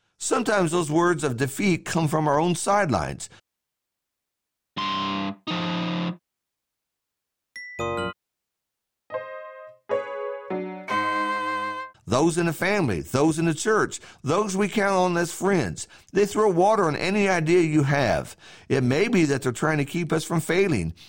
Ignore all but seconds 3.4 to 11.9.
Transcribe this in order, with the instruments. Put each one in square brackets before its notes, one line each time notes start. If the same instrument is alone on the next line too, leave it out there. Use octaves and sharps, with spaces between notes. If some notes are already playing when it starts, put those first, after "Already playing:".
[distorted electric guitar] G2 C6
F3 D#4
[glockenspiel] B6
[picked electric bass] F#1 [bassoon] A#2 [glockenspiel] C6 D#6 D#7
[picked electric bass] A#1 F#2 [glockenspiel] F6 F#7
[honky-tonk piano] C5 D#5
G#4 B4 C#5
F#3 D4
[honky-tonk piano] G#2 D#4 C#7 [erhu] C5